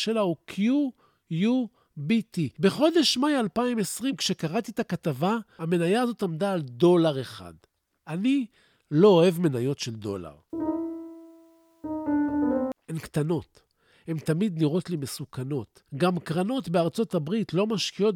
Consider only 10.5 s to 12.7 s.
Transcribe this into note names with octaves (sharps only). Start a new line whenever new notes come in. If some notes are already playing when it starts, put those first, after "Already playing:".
E4
D#4
E4
D#4
D4
D4
B3
C4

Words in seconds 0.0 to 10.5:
שלה הוא QUBT. בחודש מאי 2020, כשקראתי את הכתבה, המניה הזאת עמדה על דולר אחד. אני לא אוהב מניות של דולר,